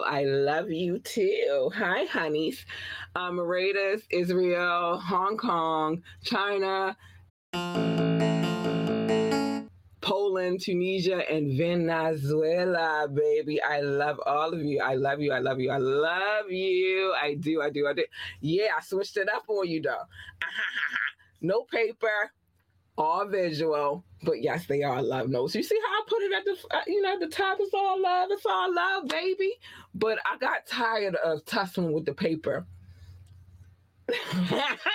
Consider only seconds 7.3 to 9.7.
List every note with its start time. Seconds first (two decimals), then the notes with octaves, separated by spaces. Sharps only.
7.54 F3
7.75 A1
7.98 A1
8.20 A2
8.43 F3
8.65 A1
8.87 A1
9.09 A2
9.32 C#4